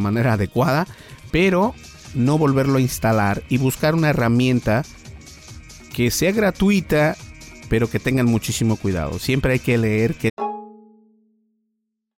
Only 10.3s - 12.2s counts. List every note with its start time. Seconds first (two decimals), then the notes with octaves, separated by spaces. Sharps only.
10.38 A3 G#4 G#5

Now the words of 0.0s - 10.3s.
manera adecuada, pero no volverlo a instalar y buscar una herramienta que sea gratuita pero que tengan muchísimo cuidado. Siempre hay que leer qué